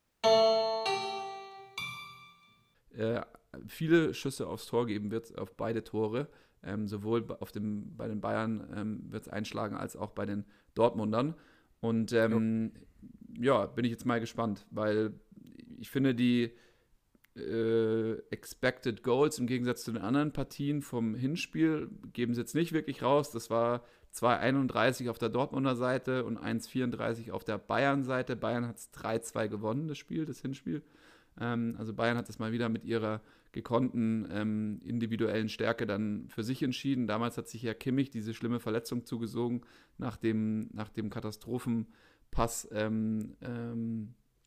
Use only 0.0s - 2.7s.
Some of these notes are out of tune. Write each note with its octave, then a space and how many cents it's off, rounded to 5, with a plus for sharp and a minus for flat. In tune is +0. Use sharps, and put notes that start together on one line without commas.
A3 +20
G4 -10
D6 +0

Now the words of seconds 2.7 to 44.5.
äh, viele Schüsse aufs Tor geben wird, auf beide Tore. Ähm, sowohl auf dem, bei den Bayern ähm, wird es einschlagen, als auch bei den Dortmundern. Und ähm, ja. ja, bin ich jetzt mal gespannt, weil ich finde, die äh, Expected Goals im Gegensatz zu den anderen Partien vom Hinspiel geben sie jetzt nicht wirklich raus. Das war 2,31 auf der Dortmunder Seite und 1,34 auf der Bayern-Seite. Bayern hat es 3-2 gewonnen, das Spiel, das Hinspiel. Ähm, also Bayern hat es mal wieder mit ihrer gekonnten ähm, individuellen Stärke dann für sich entschieden. Damals hat sich ja Kimmich diese schlimme Verletzung zugesogen nach dem, nach dem Katastrophenpass ähm, ähm,